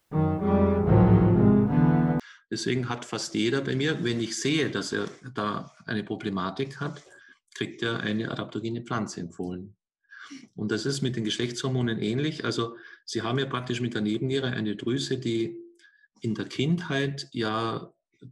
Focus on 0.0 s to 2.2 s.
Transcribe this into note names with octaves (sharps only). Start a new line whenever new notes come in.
F#2 D#3
F2 G3 G#3
G#1 C#2 A2 D#3 F3 F#3
C2 C3 G#3
D3 E3 B3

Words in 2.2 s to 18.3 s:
Deswegen hat fast jeder bei mir, wenn ich sehe, dass er da eine Problematik hat, kriegt er eine adaptogene Pflanze empfohlen. Und das ist mit den Geschlechtshormonen ähnlich. Also Sie haben ja praktisch mit der Nebenniere eine Drüse, die in der Kindheit ja